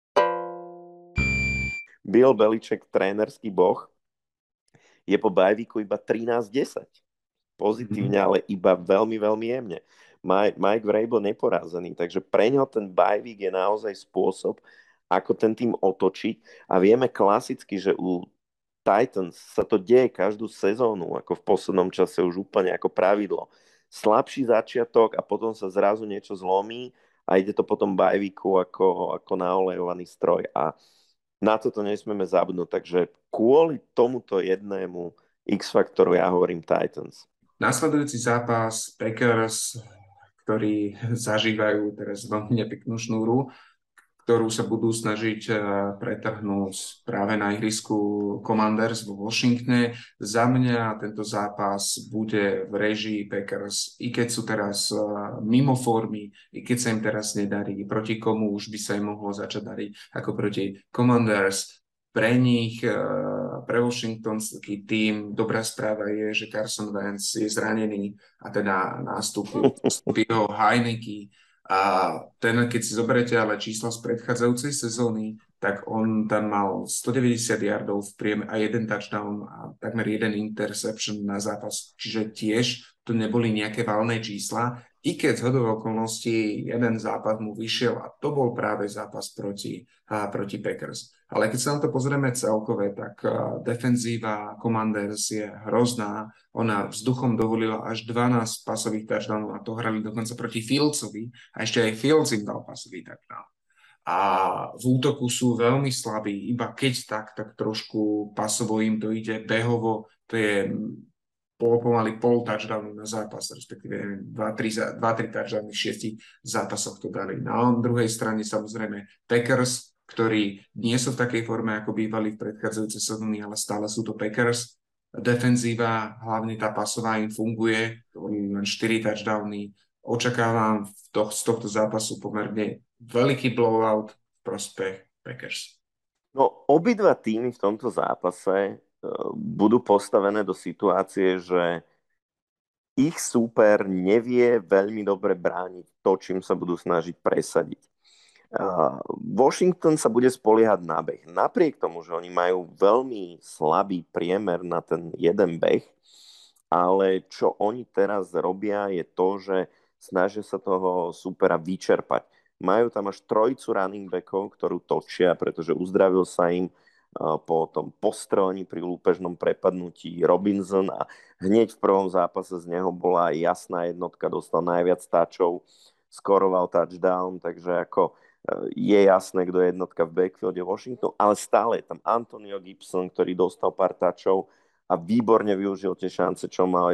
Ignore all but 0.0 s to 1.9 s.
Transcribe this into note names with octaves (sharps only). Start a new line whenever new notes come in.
F3 B4 D5
C2 A2 D7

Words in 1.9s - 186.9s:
Bill Beliček, trénerský boh, je po bajviku iba 13-10. Pozitívne, mm-hmm. ale iba veľmi, veľmi jemne. Mike, Mike Vrabel neporazený, takže pre ňo ten bajvik je naozaj spôsob, ako ten tým otočiť a vieme klasicky, že u Titans sa to deje každú sezónu, ako v poslednom čase už úplne ako pravidlo. Slabší začiatok a potom sa zrazu niečo zlomí a ide to potom bajvíku ako, ako naolejovaný stroj. A na toto nesmieme zabudnúť. Takže kvôli tomuto jednému X-faktoru ja hovorím Titans. Nasledujúci zápas Packers, ktorí zažívajú teraz veľmi nepeknú šnúru, ktorú sa budú snažiť eh, pretrhnúť práve na ihrisku Commanders vo Washingtone. Za mňa tento zápas bude v režii Packers, i keď sú teraz eh, mimo formy, i keď sa im teraz nedarí, proti komu už by sa im mohlo začať dariť, ako proti Commanders. Pre nich, eh, pre Washingtonský tým, dobrá správa je, že Carson Wentz je zranený a teda nástupí jeho Heineke, a ten, keď si zoberiete ale čísla z predchádzajúcej sezóny, tak on tam mal 190 yardov v priem a jeden touchdown a takmer jeden interception na zápas. Čiže tiež to neboli nejaké valné čísla, i keď z hodov okolností jeden zápas mu vyšiel a to bol práve zápas proti, a, proti Packers. Ale keď sa na to pozrieme celkové, tak a, defenzíva Commanders je hrozná. Ona vzduchom dovolila až 12 pasových touchdownov a to hrali dokonca proti Fieldsovi a ešte aj Fields im dal pasový touchdown. A v útoku sú veľmi slabí, iba keď tak, tak trošku pasovo im to ide, behovo to je bolo pomaly pol touchdownu na zápas, respektíve 2-3 touchdowny v šiestich zápasoch to dali. Na druhej strane samozrejme Packers, ktorí nie sú v takej forme, ako bývali v predchádzajúcej sezóny, ale stále sú to Packers. Defenzíva, hlavne tá pasová im funguje, len 4 touchdowny. Očakávam to, z tohto zápasu pomerne veľký blowout v prospech Packers. No, obidva týmy v tomto zápase budú postavené do situácie, že ich súper nevie veľmi dobre brániť to, čím sa budú snažiť presadiť. Washington sa bude spoliehať na beh. Napriek tomu, že oni majú veľmi slabý priemer na ten jeden beh, ale čo oni teraz robia je to, že snažia sa toho supera vyčerpať. Majú tam až trojcu running backov, ktorú točia, pretože uzdravil sa im po tom postrelení pri lúpežnom prepadnutí Robinson a hneď v prvom zápase z neho bola jasná jednotka, dostal najviac táčov, skoroval touchdown, takže ako je jasné, kto je jednotka v backfielde Washington, ale stále je tam Antonio Gibson, ktorý dostal pár táčov a výborne využil tie šance, čo mal.